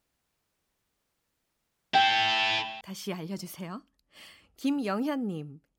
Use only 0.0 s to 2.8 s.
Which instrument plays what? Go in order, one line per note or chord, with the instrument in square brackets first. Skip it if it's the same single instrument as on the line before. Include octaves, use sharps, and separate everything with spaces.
[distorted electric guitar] E4 A4 [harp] G5 C7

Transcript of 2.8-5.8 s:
다시 알려주세요. 김영현님.